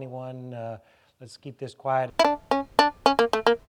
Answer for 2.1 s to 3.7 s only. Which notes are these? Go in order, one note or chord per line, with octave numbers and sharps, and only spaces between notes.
E4
D4
C#4
D4
C#4
A#3
A3
A#3